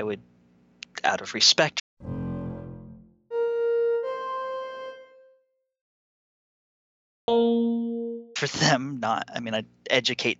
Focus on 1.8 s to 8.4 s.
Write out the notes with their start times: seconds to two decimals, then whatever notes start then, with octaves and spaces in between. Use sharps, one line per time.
2.02 F1 F2
3.30 A#4
4.03 C5
7.28 A#3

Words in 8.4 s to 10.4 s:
for them, not I mean I'd educate